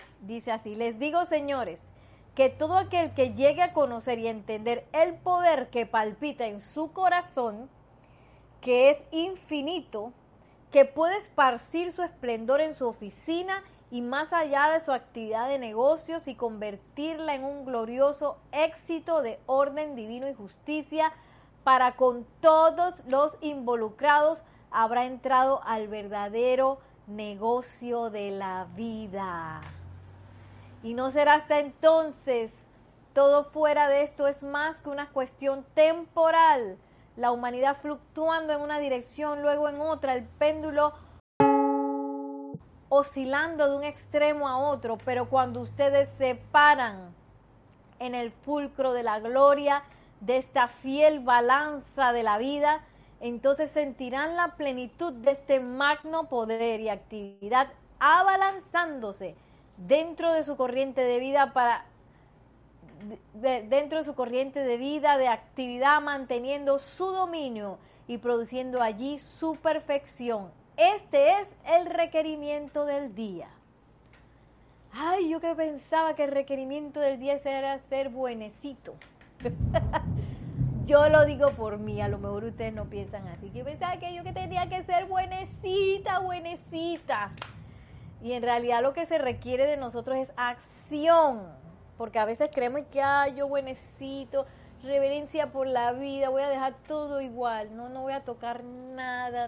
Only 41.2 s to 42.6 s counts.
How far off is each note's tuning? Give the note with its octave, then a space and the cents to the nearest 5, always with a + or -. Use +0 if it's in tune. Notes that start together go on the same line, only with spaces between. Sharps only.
C#4 +0 G#4 +45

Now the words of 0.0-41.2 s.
Dice así, les digo señores, que todo aquel que llegue a conocer y entender el poder que palpita en su corazón, que es infinito, que puede esparcir su esplendor en su oficina y más allá de su actividad de negocios y convertirla en un glorioso éxito de orden divino y justicia para con todos los involucrados, habrá entrado al verdadero negocio de la vida. Y no será hasta entonces. Todo fuera de esto es más que una cuestión temporal. La humanidad fluctuando en una dirección, luego en otra, el péndulo